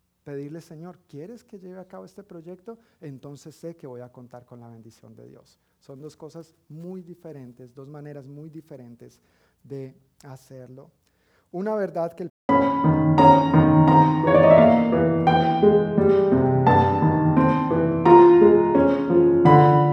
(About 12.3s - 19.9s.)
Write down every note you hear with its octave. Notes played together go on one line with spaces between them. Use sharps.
C#4 B5
D#3
C#4 A#5
D#3
C4 A#5
E3 C#5
D5
D#5
E5
A#3 F5
E3
E3 G5
G#3
G3
C3
G2 A5
D#3
C4
E3
F4 A#5
G#3
C#4
F3
D3 B5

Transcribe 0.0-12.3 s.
pedirle, Señor, ¿quieres que lleve a cabo este proyecto? Entonces sé que voy a contar con la bendición de Dios. Son dos cosas muy diferentes, dos maneras muy diferentes de hacerlo. Una verdad que el